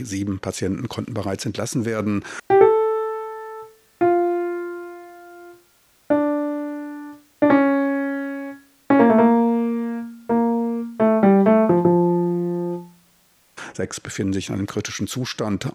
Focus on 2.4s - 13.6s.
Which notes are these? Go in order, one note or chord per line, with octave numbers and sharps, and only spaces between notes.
G4
A4
F4
D4
D4
C#4
C#4
A#3
A3
A#3
A#3
A3
G3
A3
F3
F3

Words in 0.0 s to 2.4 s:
Sieben Patienten konnten bereits entlassen werden.